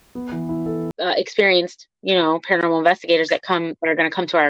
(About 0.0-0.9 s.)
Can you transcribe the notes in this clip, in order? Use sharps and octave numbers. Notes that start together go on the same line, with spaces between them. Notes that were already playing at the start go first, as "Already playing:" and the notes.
B3
E3
E4
A4